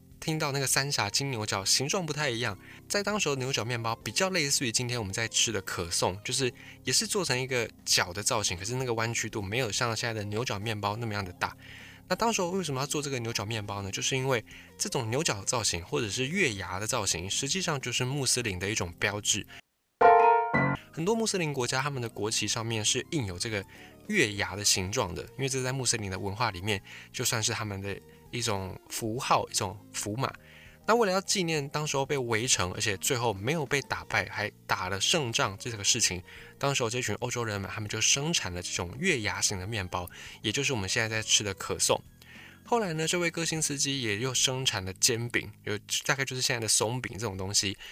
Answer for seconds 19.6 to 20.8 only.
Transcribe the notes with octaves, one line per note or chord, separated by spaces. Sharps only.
A4 A#4 F5 G5 C6
A#5
F#1 B6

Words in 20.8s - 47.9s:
很多穆斯林国家他们的国旗上面是印有这个月牙的形状的，因为这在穆斯林的文化里面就算是他们的一种符号、一种符码。那为了要纪念当时候被围城，而且最后没有被打败，还打了胜仗这个事情，当时候这群欧洲人们他们就生产了这种月牙形的面包，也就是我们现在在吃的可颂。后来呢，这位歌星司机也又生产了煎饼，有大概就是现在的松饼这种东西，